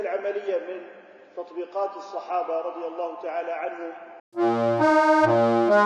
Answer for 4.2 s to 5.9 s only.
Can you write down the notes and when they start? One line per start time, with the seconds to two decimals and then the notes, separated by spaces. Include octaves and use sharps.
4.35 A#2
4.79 D#4
5.23 A#2
5.68 G#3